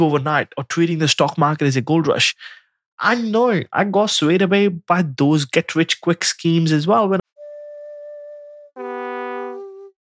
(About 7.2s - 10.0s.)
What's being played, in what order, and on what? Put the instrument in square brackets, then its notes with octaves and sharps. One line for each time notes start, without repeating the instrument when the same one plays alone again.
[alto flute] D5
[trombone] B3 [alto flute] G4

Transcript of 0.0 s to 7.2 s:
overnight or treating the stock market as a gold rush. I know I got swayed away by those get rich quick schemes as well when